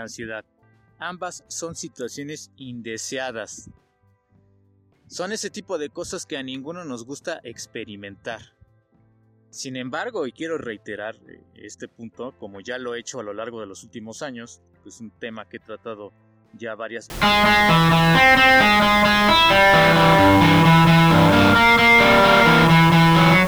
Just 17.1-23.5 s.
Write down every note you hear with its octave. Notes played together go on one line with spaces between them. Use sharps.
G#3
G#3
E3
E3
C4
C4
G#3
G#3
G#3
E4
G3
E3
G3
G2
E3
E3
E3
G2
A#3
A#3
A#3
G3
A#3
E3
E3
E3
F#3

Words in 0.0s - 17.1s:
ansiedad. Ambas son situaciones indeseadas. Son ese tipo de cosas que a ninguno nos gusta experimentar. Sin embargo, y quiero reiterar eh, este punto, como ya lo he hecho a lo largo de los últimos años, es un tema que he tratado ya varias